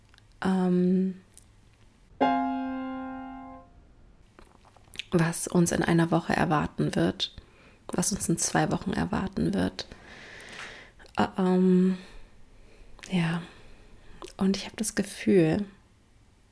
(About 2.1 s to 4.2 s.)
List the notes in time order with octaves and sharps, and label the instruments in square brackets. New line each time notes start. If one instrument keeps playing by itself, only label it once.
[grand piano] C4 C5 F5 G#5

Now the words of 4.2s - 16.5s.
was uns in einer Woche erwarten wird, was uns in zwei Wochen erwarten wird. Äh, ähm, ja, und ich habe das Gefühl,